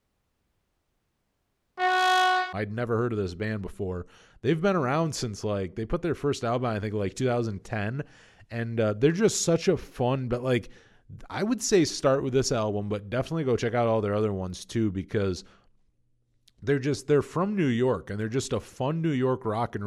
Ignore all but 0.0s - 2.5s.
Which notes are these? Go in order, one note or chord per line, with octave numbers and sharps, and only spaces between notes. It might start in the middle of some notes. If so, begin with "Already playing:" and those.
F#4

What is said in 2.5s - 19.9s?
I'd never heard of this band before. They've been around since like they put their first album i think like 2010 and uh, they're just such a fun but like i would say start with this album but definitely go check out all their other ones too because they're just they're from New York and they're just a fun New York rock and